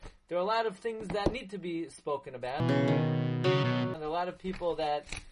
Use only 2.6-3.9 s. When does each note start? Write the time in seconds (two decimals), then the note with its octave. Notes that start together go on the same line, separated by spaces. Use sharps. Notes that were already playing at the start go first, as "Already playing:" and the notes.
Already playing: B2 E3
2.69 C#3
2.88 D#3
3.44 C#3 F#3
3.64 B2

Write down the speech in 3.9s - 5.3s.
and There are a lot of people that